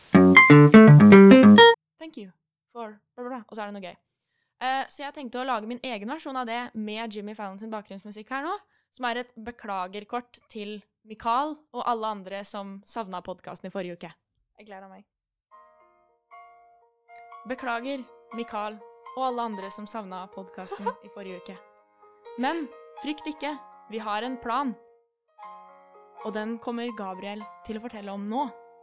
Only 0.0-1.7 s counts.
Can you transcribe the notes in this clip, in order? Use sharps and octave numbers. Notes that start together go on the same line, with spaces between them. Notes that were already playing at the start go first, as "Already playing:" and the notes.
F#2
C6
D3
A3
D3
G#2
G3
C4
G#2
A#4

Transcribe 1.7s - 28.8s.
Thank you for bla, bla, bla. Og så er det noe gøy. Eh, så jeg tenkte å lage min egen versjon av det med Jimmy Fallon sin bakgrunnsmusikk her nå, som er et beklagerkort til Mikael og alle andre som savna podkasten i forrige uke. Jeg gleder meg. Beklager, Mikael og alle andre som savna podkasten i forrige uke. Men frykt ikke, vi har en plan. Og den kommer Gabriel til å fortelle om nå.